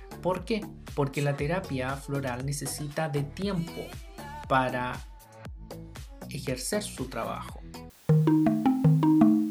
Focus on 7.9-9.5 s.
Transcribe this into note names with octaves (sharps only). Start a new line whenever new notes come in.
D#3
D#4
A3
C4
D#3
D#4
A3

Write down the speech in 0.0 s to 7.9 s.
¿Por qué? Porque la terapia floral necesita de tiempo para ejercer su trabajo.